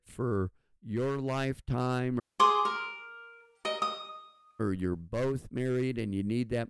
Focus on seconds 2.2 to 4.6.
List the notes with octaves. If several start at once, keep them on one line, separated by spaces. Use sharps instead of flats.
G#4 C6 D6 D#6
A#4
A#4 D#5
D#6